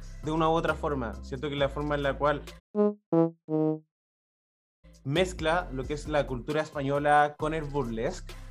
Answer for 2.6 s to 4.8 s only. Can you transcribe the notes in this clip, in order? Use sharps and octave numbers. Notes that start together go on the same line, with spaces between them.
G#3
E3
D#3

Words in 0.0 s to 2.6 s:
de una u otra forma. Siento que la forma en la cual